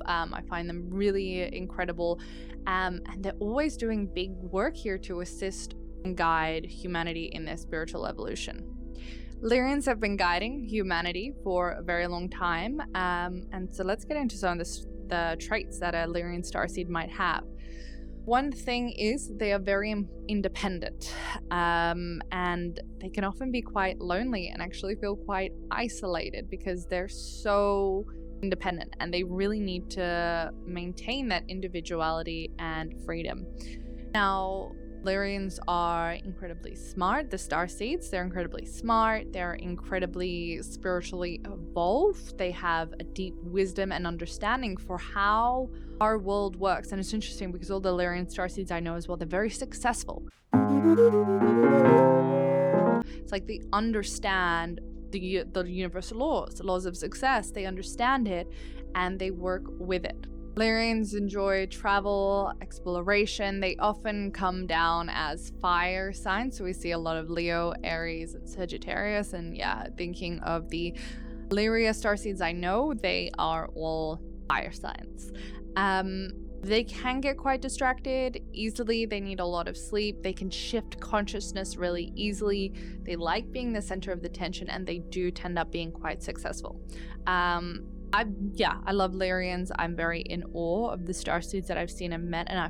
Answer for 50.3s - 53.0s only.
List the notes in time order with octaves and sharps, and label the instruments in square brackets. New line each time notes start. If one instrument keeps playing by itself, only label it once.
[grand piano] G#2 [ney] C4
[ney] C#4
E4
A#4
G#4
G4
[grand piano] A#2 [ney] G#4
[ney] A#4
[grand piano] A#2 C#3
[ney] C#5
C5
[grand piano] C3 E3 [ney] A#4
[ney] C5
C#5
[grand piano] F3 G#3
A#3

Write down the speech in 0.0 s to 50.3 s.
Um, I find them really incredible, um, and they're always doing big work here to assist and guide humanity in their spiritual evolution. Lyrians have been guiding humanity for a very long time, um, and so let's get into some of the, the traits that a Lyrian starseed might have. One thing is they are very independent um, and they can often be quite lonely and actually feel quite isolated because they're so independent and they really need to maintain that individuality and freedom. Now, Lyrians are incredibly smart. The star seeds, they're incredibly smart. They're incredibly spiritually evolved. They have a deep wisdom and understanding for how our world works. And it's interesting because all the Lyrian star seeds I know as well, they're very successful.